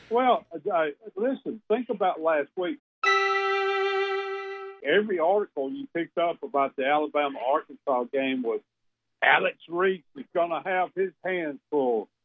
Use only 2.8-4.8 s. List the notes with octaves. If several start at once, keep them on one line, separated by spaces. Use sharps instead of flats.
G4 E6 B6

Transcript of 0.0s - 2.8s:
Well, listen, think about last week.